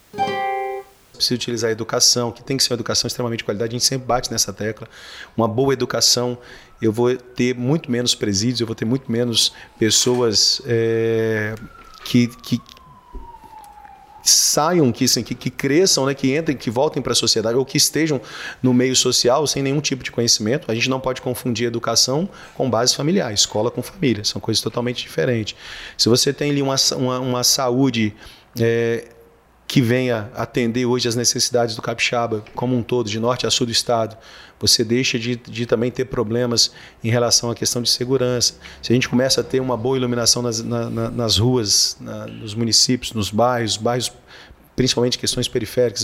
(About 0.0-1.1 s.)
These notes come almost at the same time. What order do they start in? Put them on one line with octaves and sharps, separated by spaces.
G#4 G5 C5 G4